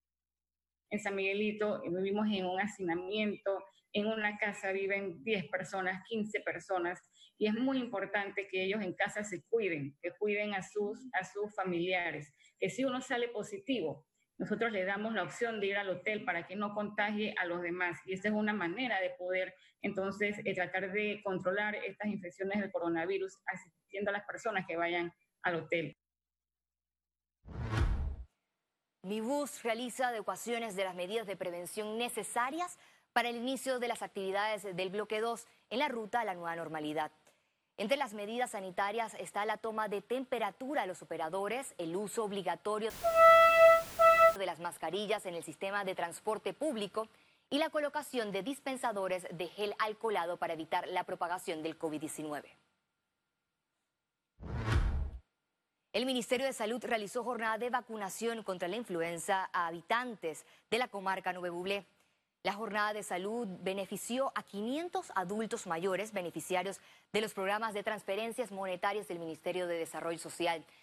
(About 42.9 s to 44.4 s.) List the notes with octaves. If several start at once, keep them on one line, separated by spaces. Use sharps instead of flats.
E5
E5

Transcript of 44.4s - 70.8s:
de las mascarillas en el sistema de transporte público y la colocación de dispensadores de gel alcoholado para evitar la propagación del COVID-19. El Ministerio de Salud realizó jornada de vacunación contra la influenza a habitantes de la comarca Nube Bublé. La jornada de salud benefició a 500 adultos mayores beneficiarios de los programas de transferencias monetarias del Ministerio de Desarrollo Social.